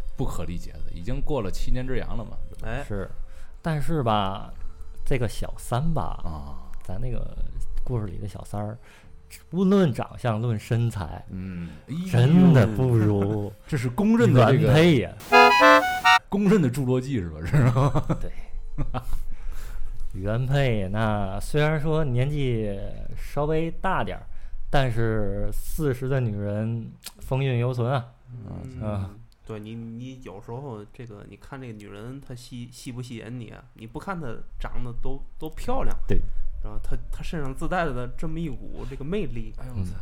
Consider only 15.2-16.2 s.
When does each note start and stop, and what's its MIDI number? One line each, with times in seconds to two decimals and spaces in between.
15.33 15.48 59
15.33 15.48 68
15.33 15.48 77
15.33 15.48 80
15.50 15.61 80
15.50 15.61 83
15.61 15.77 62
15.61 15.77 72
15.61 15.77 74
15.61 15.77 76
15.81 15.98 78
16.05 16.16 78
16.05 16.16 82
16.05 16.16 86
16.05 16.16 88
16.05 16.16 89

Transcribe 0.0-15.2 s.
不可理解的，已经过了七年之痒了嘛？哎。是，但是吧，这个小三吧，啊，咱那个故事里的小三儿，无论长相论身材，嗯，真的不如这是公认的这原个配呀。